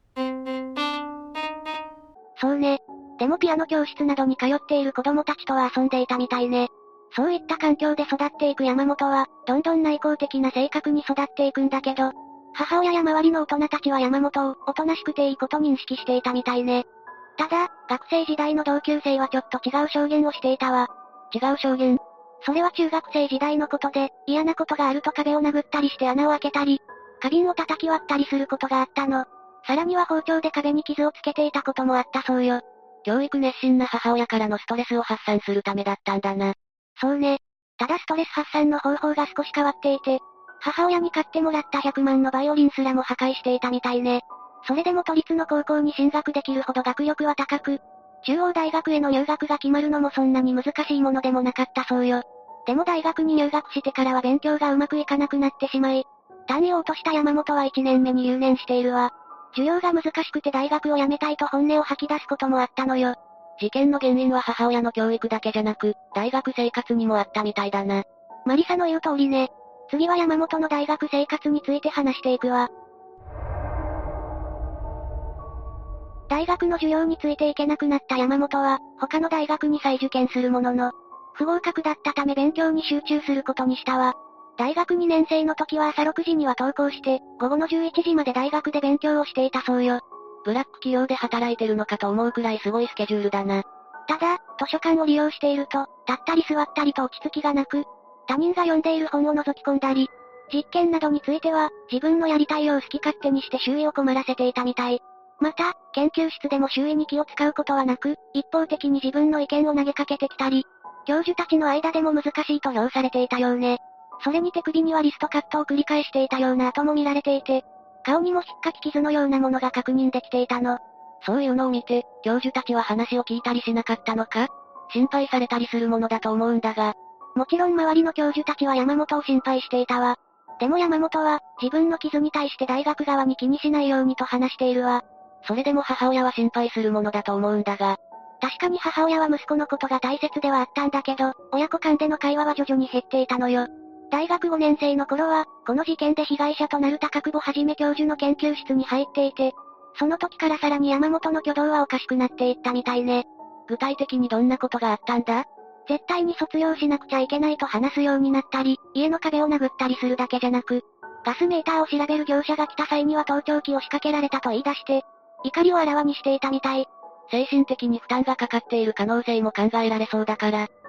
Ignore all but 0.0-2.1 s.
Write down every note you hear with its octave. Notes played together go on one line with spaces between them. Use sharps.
C4
C4
D4
D#4
D#4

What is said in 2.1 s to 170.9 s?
そうね。でもピアノ教室などに通っている子供たちとは遊んでいたみたいね。そういった環境で育っていく山本は、どんどん内向的な性格に育っていくんだけど、母親や周りの大人たちは山本を、おとなしくていいこと認識していたみたいね。ただ、学生時代の同級生はちょっと違う証言をしていたわ。違う証言それは中学生時代のことで、嫌なことがあると壁を殴ったりして穴を開けたり、花瓶を叩き割ったりすることがあったの。さらには包丁で壁に傷をつけていたこともあったそうよ。教育熱心な母親からのストレスを発散するためだったんだな。そうね。ただストレス発散の方法が少し変わっていて、母親に買ってもらった100万のバイオリンすらも破壊していたみたいね。それでも都立の高校に進学できるほど学力は高く、中央大学への入学が決まるのもそんなに難しいものでもなかったそうよ。でも大学に入学してからは勉強がうまくいかなくなってしまい、単位を落とした山本は1年目に留年しているわ。授業が難しくて大学を辞めたいと本音を吐き出すこともあったのよ。事件の原因は母親の教育だけじゃなく、大学生活にもあったみたいだな。マリサの言う通りね。次は山本の大学生活について話していくわ。大学の授業についていけなくなった山本は、他の大学に再受験するものの、不合格だったため勉強に集中することにしたわ。大学2年生の時は朝6時には登校して、午後の11時まで大学で勉強をしていたそうよ。ブラック企業で働いてるのかと思うくらいすごいスケジュールだな。ただ、図書館を利用していると、立ったり座ったりと落ち着きがなく、他人が読んでいる本を覗き込んだり、実験などについては、自分のやりたいよう好き勝手にして周囲を困らせていたみたい。また、研究室でも周囲に気を使うことはなく、一方的に自分の意見を投げかけてきたり、教授たちの間でも難しいと評されていたようね。それに手首にはリストカットを繰り返していたような跡も見られていて、顔にも引っかき傷のようなものが確認できていたの。そういうのを見て、教授たちは話を聞いたりしなかったのか心配されたりするものだと思うんだが。もちろん周りの教授たちは山本を心配していたわ。でも山本は、自分の傷に対して大学側に気にしないようにと話しているわ。それでも母親は心配するものだと思うんだが。確かに母親は息子のことが大切ではあったんだけど、親子間での会話は徐々に減っていたのよ。大学5年生の頃は、この事件で被害者となる高久保はじめ教授の研究室に入っていて、その時からさらに山本の挙動はおかしくなっていったみたいね。具体的にどんなことがあったんだ？絶対に卒業しなくちゃいけないと話すようになったり、家の壁を殴ったりするだけじゃなく、ガスメーターを調べる業者が来た際には盗聴器を仕掛けられたと言い出して、怒りをあらわにしていたみたい。精神的に負担がかかっている可能性も考えられそうだから、